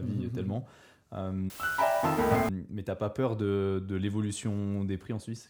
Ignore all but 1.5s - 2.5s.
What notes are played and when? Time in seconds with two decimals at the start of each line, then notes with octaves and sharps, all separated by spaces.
1.60 E6 F#6
1.78 D5 E5 G5 G#5 A#5 B5
2.03 F2 D#3 F4 A5 E6
2.17 C#2 A3 A#3
2.31 A#1 A2 C4 C7